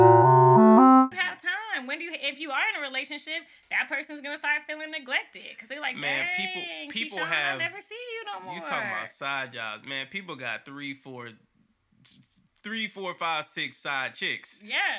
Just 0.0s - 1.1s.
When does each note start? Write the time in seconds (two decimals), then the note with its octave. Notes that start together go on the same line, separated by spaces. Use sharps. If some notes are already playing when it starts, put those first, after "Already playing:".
Already playing: A#2 F#4
0.24 C3
0.57 A3
0.78 C4